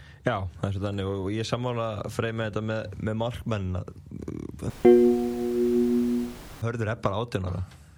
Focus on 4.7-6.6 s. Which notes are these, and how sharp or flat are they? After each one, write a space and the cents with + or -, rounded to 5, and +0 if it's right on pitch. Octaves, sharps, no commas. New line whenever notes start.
B3 -35 F#4 -40